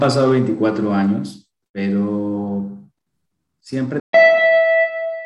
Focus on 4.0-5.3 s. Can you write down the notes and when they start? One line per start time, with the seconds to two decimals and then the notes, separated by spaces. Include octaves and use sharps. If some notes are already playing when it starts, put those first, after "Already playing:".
4.14 E5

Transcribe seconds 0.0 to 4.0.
pasado 24 años, pero siempre